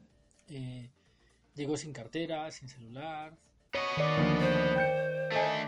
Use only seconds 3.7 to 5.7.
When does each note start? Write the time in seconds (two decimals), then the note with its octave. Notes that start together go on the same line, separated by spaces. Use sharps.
3.75 B3 C#5 D#5
3.97 D#3 D5
4.17 D2 F3 A#3
4.40 C5
4.76 G5 G6 C#7
5.32 A3 D4 A4 D#5 G#5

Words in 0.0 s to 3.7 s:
Eh, llegó sin cartera, sin celular,